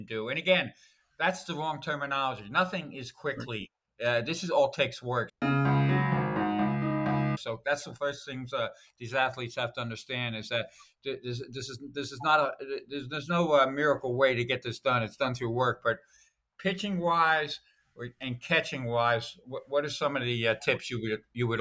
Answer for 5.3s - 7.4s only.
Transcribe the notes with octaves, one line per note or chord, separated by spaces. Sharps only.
C#3
C#2
F#3
G#1
G#2
C#2
D#4
C#2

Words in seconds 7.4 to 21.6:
So that's the first things uh, these athletes have to understand is that this, this is this is not a there's, there's no uh, miracle way to get this done. It's done through work. But pitching wise and catching wise, what, what are some of the uh, tips you would you would